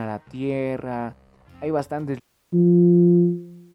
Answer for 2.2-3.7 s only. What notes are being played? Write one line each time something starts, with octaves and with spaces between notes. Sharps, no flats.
F3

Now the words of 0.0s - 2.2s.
a la tierra, hay bastantes